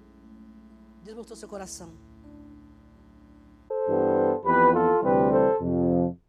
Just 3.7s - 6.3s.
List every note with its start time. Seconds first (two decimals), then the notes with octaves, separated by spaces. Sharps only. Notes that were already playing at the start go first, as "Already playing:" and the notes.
Already playing: A4 C5
3.87 G2 E3 G3 B3
4.44 F2 E3 B3 G4 B4
4.73 F4 A4
5.02 D2 C3 E3 G3 C4 G4 B4
5.31 A4 C5
5.60 F2 C3 F3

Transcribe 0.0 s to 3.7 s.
Deus mostrou seu coração.